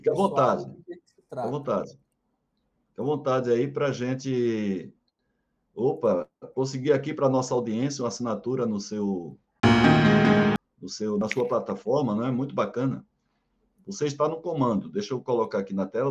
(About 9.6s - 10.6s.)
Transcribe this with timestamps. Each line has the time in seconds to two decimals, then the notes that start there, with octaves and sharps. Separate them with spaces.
9.63 D2 A#2
9.84 D#3
10.05 G#3
10.25 G#3